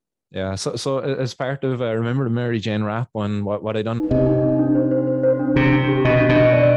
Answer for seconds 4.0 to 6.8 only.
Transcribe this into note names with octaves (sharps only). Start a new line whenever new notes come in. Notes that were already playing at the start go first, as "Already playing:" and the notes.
Already playing: D#4 B4
C3 D#5
D#4
D#4
D4
C5
C5
C5
C5
D4
C3 D4
D4
G4
B2 D#5
D4
B2
D#5
D5